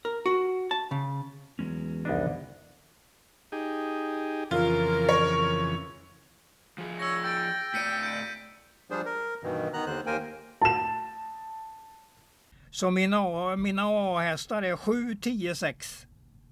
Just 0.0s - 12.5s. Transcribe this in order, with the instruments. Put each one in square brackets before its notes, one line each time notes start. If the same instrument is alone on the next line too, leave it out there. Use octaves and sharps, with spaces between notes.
[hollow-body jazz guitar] A#4
F#4
A5
C#3
[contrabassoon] E2 [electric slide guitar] F#3 G#3 C#4
[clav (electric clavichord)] C2 B3 D4 [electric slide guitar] F2 D#4
[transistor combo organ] D#4 G4 G#4
[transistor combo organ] F2 C#3 E3 [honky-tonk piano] F4 [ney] A#4
[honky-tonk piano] C#5
[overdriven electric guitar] F3 G#4
[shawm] C#5 [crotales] E6 A#6
[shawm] G5 [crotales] E6 A6 D7
[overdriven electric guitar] A2 D5 [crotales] B6 C#7 D#7
[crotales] G6 C#7 D7
[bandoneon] F3 G3 D4 G#4 C5
A#4
G2 B2 D#3 E3
D#3 B3 A#5 F#6
D#2 D3 C5 F#6
D#2 A#3 A#4 C5 G5 G#5
[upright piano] A5 E7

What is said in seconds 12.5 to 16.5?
Så mina, mina A-hästar är 7, 10, 6.